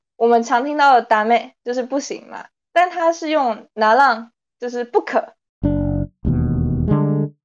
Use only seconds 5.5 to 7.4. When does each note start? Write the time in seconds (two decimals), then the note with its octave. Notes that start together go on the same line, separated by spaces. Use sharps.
5.63 F#1 D4
6.25 E1 D#2 B2
6.88 D3 G3 G#3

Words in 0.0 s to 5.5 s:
我们常听到的“达妹”就是不行嘛，但它是用“拿浪”就是不可，